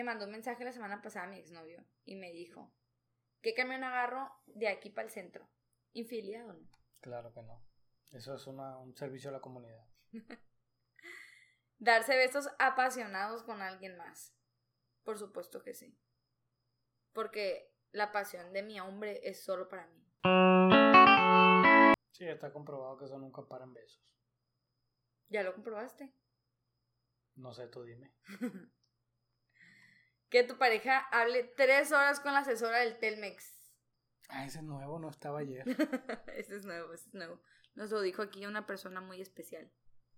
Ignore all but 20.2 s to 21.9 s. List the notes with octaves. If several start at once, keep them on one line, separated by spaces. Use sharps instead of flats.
F#3
A3 C#4
F#4
G4
F#3 A4
A3 C#4 E4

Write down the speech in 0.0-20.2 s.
mandó un mensaje la semana pasada mi exnovio y me dijo, ¿qué camión agarro de aquí para el centro? ¿Infidelidad o no? Claro que no. Eso es una, un servicio a la comunidad. Darse besos apasionados con alguien más. Por supuesto que sí. Porque la pasión de mi hombre es solo para mí.